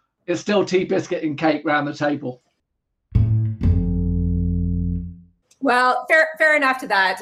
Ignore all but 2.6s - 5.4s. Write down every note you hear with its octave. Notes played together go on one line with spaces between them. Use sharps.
A2
G1 F2